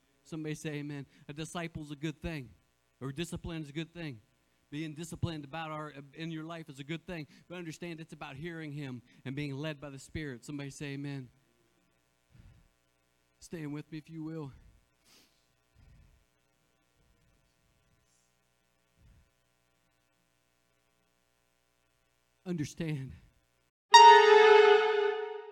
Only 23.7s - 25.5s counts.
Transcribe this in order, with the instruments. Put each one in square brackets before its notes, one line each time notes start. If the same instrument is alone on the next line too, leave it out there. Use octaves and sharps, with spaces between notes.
[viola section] G#4 A4 F#5 [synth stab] A#5